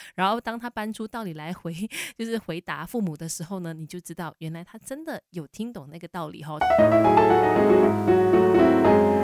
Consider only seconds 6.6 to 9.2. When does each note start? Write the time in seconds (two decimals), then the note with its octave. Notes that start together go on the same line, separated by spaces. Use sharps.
6.61 F#5
6.70 E5
6.78 A2 D#4 D#5
6.92 E4 E5
7.04 F#3 G#4 G#5
7.17 A4 A5
7.30 A3 F#4 F#5
7.43 D#4 D#5
7.56 G#3 C4 G#4
7.69 F#3 F#4
7.82 G#2 E4
8.07 F#3 F#4
8.33 F#3 A3 F#4
8.54 F#4
8.59 C4 E4
8.85 F#2 G#3 G#4